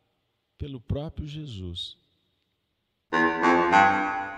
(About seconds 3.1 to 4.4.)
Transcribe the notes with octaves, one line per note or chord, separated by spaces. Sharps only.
E2
F2
G2